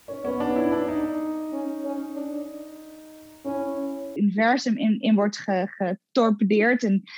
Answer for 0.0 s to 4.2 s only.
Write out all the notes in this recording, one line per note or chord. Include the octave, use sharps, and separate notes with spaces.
C#4
B3 C#4
D4
E4
D4
D#4
C#4
C#4
D4
C#4 E4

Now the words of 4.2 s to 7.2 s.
universum in, in wordt ge- getorpedeerd en,